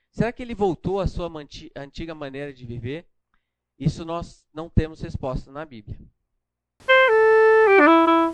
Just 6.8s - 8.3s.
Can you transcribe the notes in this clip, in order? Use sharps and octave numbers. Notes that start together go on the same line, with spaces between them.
C5
A4
G4
D4
E4
E4